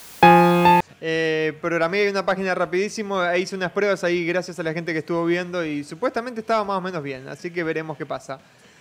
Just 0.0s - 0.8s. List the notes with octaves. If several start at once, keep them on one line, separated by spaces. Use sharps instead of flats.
F3 G#5
A5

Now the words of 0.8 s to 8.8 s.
eh, programé una página rapidísimo, e hice unas pruebas ahí gracias a la gente que estuvo viendo y supuestamente estaba más o menos bien, así que veremos qué pasa.